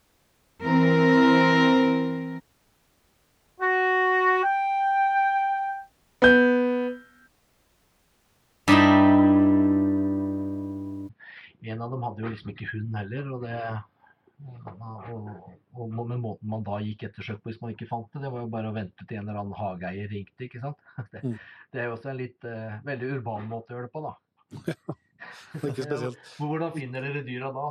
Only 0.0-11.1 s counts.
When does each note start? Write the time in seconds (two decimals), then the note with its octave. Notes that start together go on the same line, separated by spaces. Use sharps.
0.63 E3 C4 A#4
3.61 F#4
4.43 G5
6.22 B3 G6
8.68 G2 G3 D#4 E4